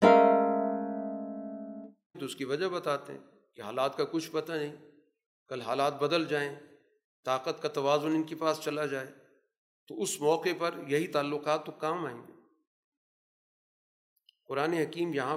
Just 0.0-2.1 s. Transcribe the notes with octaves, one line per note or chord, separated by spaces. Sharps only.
G#3 A3 C#4 A#4 E5 F5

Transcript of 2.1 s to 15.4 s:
تو اس کی وجہ بتاتے ہیں کہ حالات کا کچھ پتہ نہیں۔ کل حالات بدل جائیں، طاقت کا توازن ان کے پاس چلا جائے۔ تو اس موقع پر یہی تعلقات تو کام آئیں گے۔ قرآن حکیم یہاں